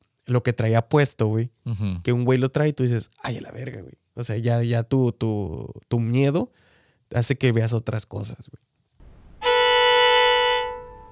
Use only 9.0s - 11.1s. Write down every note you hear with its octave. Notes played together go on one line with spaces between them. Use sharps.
A4 B4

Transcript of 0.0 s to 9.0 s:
lo que traía puesto, güey? Que un güey lo trae y tú dices, ay, a la verga, güey. O sea, ya, ya tu, tu, tu miedo hace que veas otras cosas, güey.